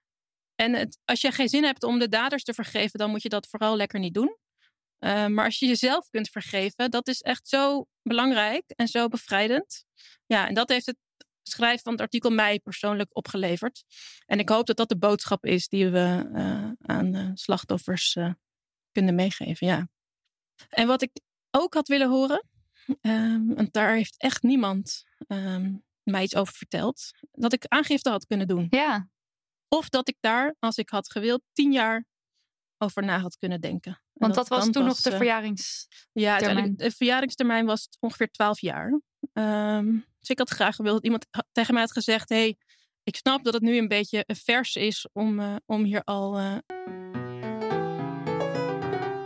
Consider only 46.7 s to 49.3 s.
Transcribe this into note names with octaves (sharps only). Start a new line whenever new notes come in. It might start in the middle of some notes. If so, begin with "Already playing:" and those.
Already playing: F#4
F#3
B2
A3
A4
E3 G4
C#3
E3 A4
C#5
C#3 B4
G4
B1 G4
F#4
G4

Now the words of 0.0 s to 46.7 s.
En het, als je geen zin hebt om de daders te vergeven, dan moet je dat vooral lekker niet doen. Uh, maar als je jezelf kunt vergeven, dat is echt zo belangrijk en zo bevrijdend. Ja, en dat heeft het schrijven van het artikel mij persoonlijk opgeleverd. En ik hoop dat dat de boodschap is die we uh, aan slachtoffers kunnen meegeven. Ja. En wat ik ook had willen horen, um, want daar heeft echt niemand um, mij iets over verteld, dat ik aangifte had kunnen doen. Ja. Of dat ik daar, als ik had gewild, tien jaar over na had kunnen denken. Want dat, was toen nog de uh, verjaringstermijn? Ja, de verjaringstermijn was ongeveer 12 jaar. Um, dus ik had graag gewild dat iemand tegen mij had gezegd: hey, ik snap dat het nu een beetje vers is om, uh, om hier al uh,